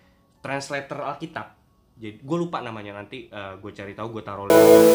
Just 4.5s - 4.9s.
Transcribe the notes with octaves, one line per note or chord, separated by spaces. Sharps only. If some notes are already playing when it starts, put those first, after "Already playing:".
Already playing: A2 E3